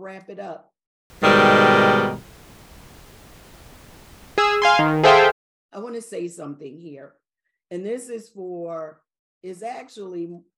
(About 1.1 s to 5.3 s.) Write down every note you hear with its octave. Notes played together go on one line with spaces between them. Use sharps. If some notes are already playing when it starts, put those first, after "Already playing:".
G#2 B2 D#3 G3
G#4 E6
F5 G#5 C6
D#3
G#4 A4 C5 E5 F5 G5